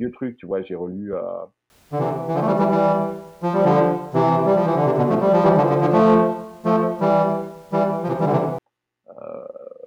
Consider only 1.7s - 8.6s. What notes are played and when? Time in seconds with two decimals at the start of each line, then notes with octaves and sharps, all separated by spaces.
1.92 D3
1.99 C3 E3
2.28 E3
2.35 D3 F3
2.41 A3
2.47 E3 G3
2.59 E3 G3
2.71 E3 G3
3.42 F3
3.54 G3
3.64 D3 F3
4.14 C3 E3
4.46 G3
4.56 F3
4.65 E3
4.76 D3
4.86 C3
4.97 B2 D3
5.09 F3 A3
5.21 G3
5.33 F3
5.44 E3 G3
5.57 D3 F3
5.69 D3 F3
5.81 D3 F3
5.93 F3 A3
6.65 F3 A3
7.00 E3 G3
7.72 E3 G3
8.03 F3
8.08 C3 E3
8.20 E3 G3
8.26 D3
8.32 C3 E3